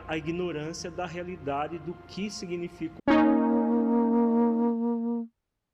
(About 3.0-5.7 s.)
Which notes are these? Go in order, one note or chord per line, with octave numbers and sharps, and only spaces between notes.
A#3 C#4 D#4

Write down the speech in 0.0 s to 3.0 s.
a ignorância da realidade do que significa